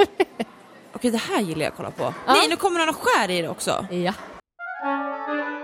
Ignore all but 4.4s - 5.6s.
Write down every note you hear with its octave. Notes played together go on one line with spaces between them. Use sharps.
F5
F#5
G#5
C#4 A5
D5
A4
D4 G#4
C#5
B4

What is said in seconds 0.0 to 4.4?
Okej, det här gillar jag att kolla på. Ja. Nej, nu kommer den och skär i det också. Ja.